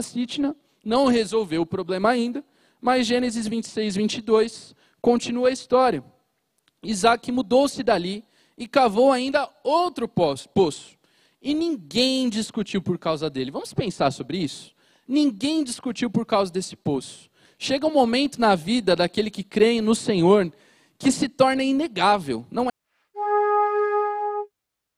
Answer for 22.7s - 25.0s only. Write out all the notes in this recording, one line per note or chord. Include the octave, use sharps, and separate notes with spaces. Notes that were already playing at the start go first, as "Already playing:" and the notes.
G#4 G#5